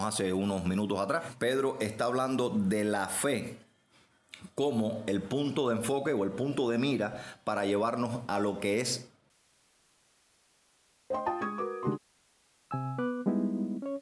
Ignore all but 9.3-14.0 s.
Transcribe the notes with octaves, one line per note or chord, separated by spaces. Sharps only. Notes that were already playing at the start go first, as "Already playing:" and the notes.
C5 D#5 G5 C6
F4 G5 A5 D#6
G#3 C#6 D#6 G#6
F#4 A#4 B4 D6
D#3 G#3 D4 F#4 G4 C6
C3 G#5 E6
B3 B4 D6 F#6
G3 G#3 B3 D#4 E4
C#4 C#5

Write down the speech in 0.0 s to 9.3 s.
hace unos minutos atrás. Pedro está hablando de la fe como el punto de enfoque o el punto de mira para llevarnos a lo que es